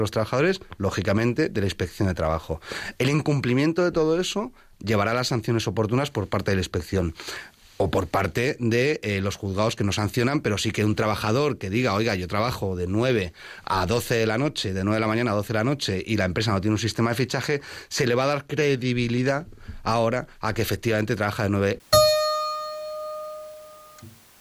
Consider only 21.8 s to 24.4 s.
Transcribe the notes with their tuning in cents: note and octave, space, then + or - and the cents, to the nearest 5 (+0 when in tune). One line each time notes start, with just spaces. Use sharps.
D#5 -25